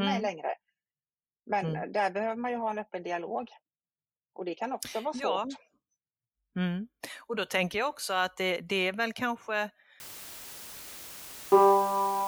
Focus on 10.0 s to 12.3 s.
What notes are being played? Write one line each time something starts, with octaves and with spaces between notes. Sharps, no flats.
G3 G4